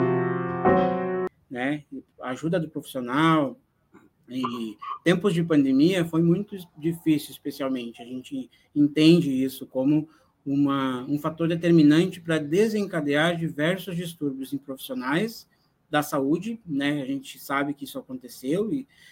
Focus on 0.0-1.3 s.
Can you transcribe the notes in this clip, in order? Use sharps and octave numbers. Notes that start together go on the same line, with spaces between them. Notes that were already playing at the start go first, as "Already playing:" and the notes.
Already playing: C3 F3 C4 F#4
F#3 C4 F#4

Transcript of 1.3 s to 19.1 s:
né? A ajuda do profissional, e tempos de pandemia foi muito difícil, especialmente. A gente entende isso como uma, um fator determinante para desencadear diversos distúrbios em profissionais da saúde, né? A gente sabe que isso aconteceu, e,